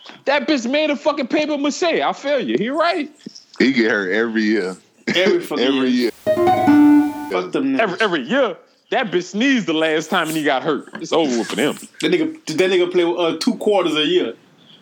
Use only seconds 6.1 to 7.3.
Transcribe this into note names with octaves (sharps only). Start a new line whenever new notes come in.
D#5
F4
F#5
E4
D4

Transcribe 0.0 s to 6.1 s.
That bitch made a fucking paper mache. I feel you. He right. He get hurt every year. Every fucking Every year.